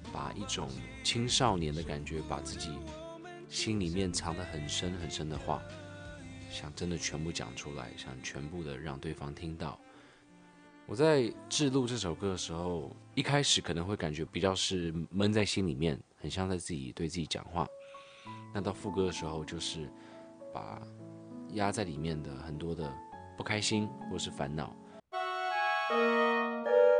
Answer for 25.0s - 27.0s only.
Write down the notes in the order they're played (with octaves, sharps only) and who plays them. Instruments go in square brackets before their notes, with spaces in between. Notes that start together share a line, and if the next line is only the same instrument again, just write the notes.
[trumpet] F#4 [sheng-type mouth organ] E5 F#5 C#6
[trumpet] G#5
[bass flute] A#3 [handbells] A#4 [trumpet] D#5
[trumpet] A#4 [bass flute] B4 [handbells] D5 [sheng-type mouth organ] G#5